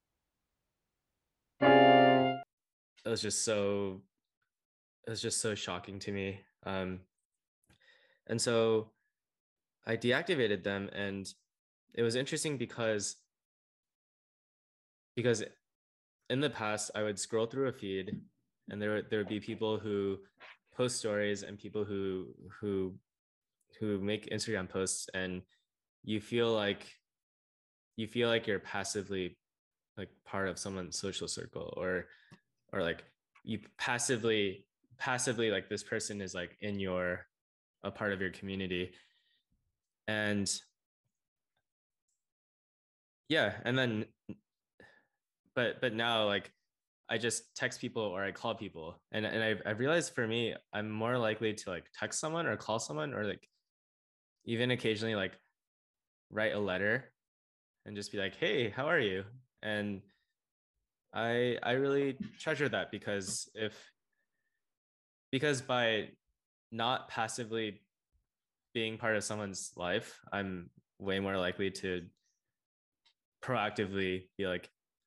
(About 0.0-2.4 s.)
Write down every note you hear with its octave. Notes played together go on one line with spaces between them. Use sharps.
C3 C#4 F4 G#4 D5 F5